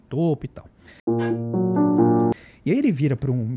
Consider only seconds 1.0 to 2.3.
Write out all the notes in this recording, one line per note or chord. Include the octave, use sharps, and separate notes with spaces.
A#2
A#2
F#3
D4
A#2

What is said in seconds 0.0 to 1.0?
topo e tal.